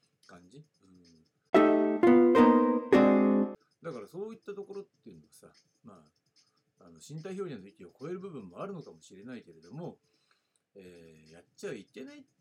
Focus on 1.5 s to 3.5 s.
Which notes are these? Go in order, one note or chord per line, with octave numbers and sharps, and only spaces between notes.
A3 D#4 G4 A4 E5
B3 F4
A#3 B3 D#4 A#4 C5
G#3 C4 D4 F#4 G#4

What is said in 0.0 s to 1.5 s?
感じ、うん、